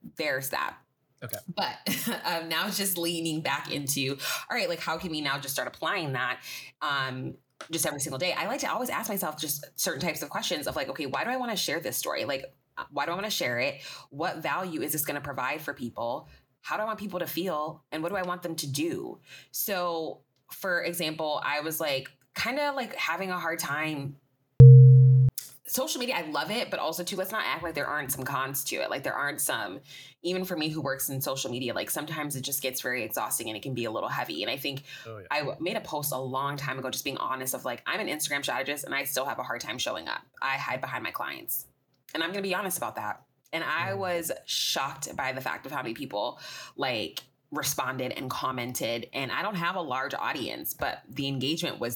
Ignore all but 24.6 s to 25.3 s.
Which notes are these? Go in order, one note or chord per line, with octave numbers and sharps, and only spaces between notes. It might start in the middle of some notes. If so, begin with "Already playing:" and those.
Already playing: C3